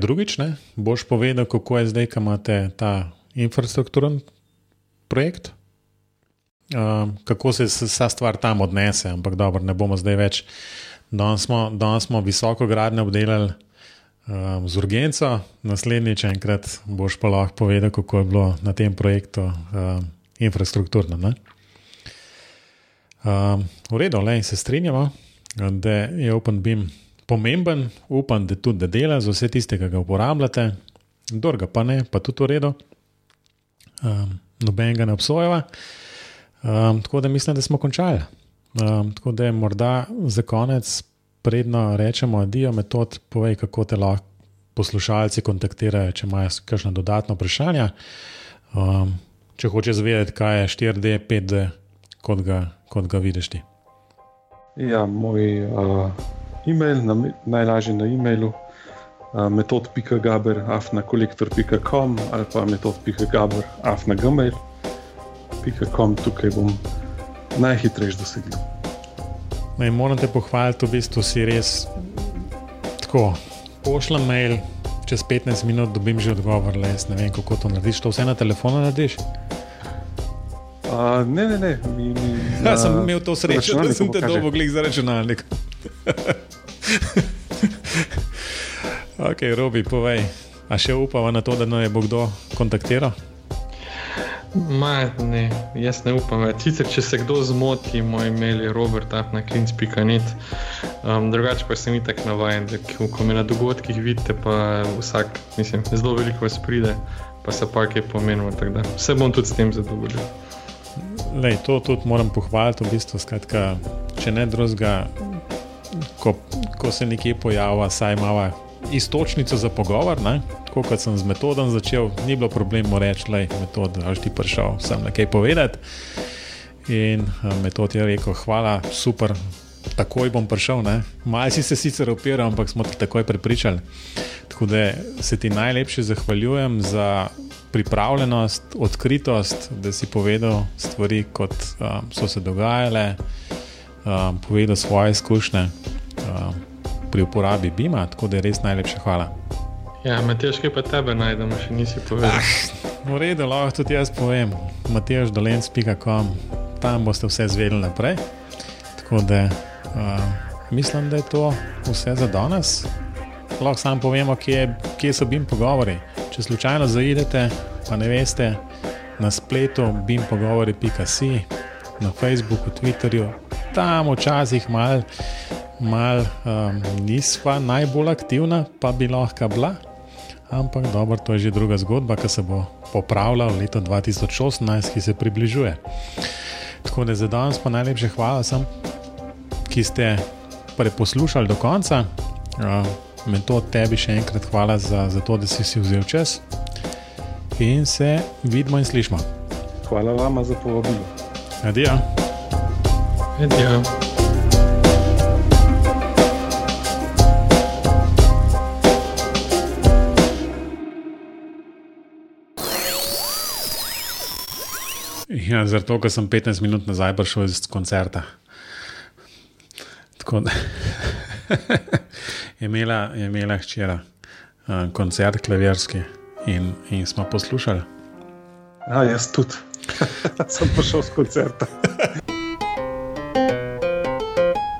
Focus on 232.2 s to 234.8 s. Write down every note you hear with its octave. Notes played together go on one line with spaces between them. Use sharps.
E4
G#4
C3
D3
C4
B2
F3
C3
A4
F3
G#5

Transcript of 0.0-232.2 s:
drugič, ne? boš povedal, kako je zdaj, ko imate ta infrastrukturen projekt, uh, kako se vsa stvar tam odnese, ampak dobro, ne bomo zdaj več. Danes smo, danes smo visoko gradnjo obdelali um, z urgenco, naslednjič enkrat boš pa lahko povedal, kako je bilo na tem projektu um, infrastrukturno. Um, v redu, le se strinjamo, da je OpenBeam pomemben, upam, da tudi da dela za vse tiste, ki ga uporabljate, druga pa ne, pa tudi v redu. Um, Noben ga ne obsojava. Um, tako da mislim, da smo končali. Um, tako da je morda za konec, predno rečemo, adijo metod, povej, kako te lahko poslušalci kontaktirajo, če imajo kakšno dodatno vprašanje. Um, če hočeš vedeti, kaj je 4D, 5D, kot ga, kot ga vidiš ti. Ja, moj. Uh e-mail, na, najlažje na e-mailu, uh, metod.gaber, afnakolektor.com ali pa metod.gaber, afnagmail.com, tukaj bom najhitrejši dosegljiv. No moram te pohvaliti, v bistvu si res tako. Pošljem mail, čez 15 minut dobim že odgovor, le jaz ne vem, kako to narediš. To vse na telefonu narediš? Uh, ne, ne, ne. Mi, mi, ja, sem imel to srečo, da sem te dolgo gledal za računalnik. ok, Robi, povej. A še upava na to, da naj bo kdo kontaktiral? Ma, ne, jaz ne upam več. Sicer, če se kdo zmoti, moj e-mail je robert.klinc.net. Um, drugače pa sem itak navaden, da ko me na dogodkih vidite, pa vsak, mislim, zelo veliko vas pride, pa se pa kaj pomenilo. Vse bom tudi s tem zadovoljen. Lej, to tudi moram pohvaliti, v bistvu, skratka, če ne drugega, ko, ko se nekje pojavlja, saj ima istočnico za pogovor. Ne? Tako kot sem z metodom začel, ni bilo problema reči, da je metod, da ti prišel sem nekaj povedati. In eh, metod je rekel, hvala, super, takoj bom prišel. Malo si se sicer opiral, ampak smo te takoj prepričali. Tako da se ti najlepše zahvaljujem za pripravljenost, odkritost, da si povedal stvari, kot um, so se dogajale um, povedal svoje izkušnje um, pri uporabi Bima, tako da je res najlepša hvala. Ja, Matejš, kaj pa tebe najdemo, še nisi povedal? Ah, v redu, lahko tudi jaz povem. Matejš dolenc.com, tam boste vse zvedeli naprej. Tako da um, mislim, da je to vse za danes. Lahko samo povemo, kje, kje so bim pogovori. Če slučajno zaidete, pa ne veste, na spletu bimpogovori.com, na Facebooku, Twitterju, tam včasih malo mal, um, nisva najbolj aktivna, pa bi lahko bila. Ampak dobro, to je že druga zgodba, ki se bo popravila v letu 2018, ki se približuje. Tako da za danes pa najlepše hvala vsem, ki ste preposlušali do konca. Uh, Metod tebi še enkrat hvala za, za to, da si si vzel čas in se vidimo in slišmo. Hvala vam za povabilo. Adijo. Adijo. Ja, zato, ker sem 15 minut nazaj prišel iz koncerta. Tako da je imela, je imela hčera uh, koncert, klavirski in, in smo poslušali. Ja, jaz tudi. sem prišel z koncerta.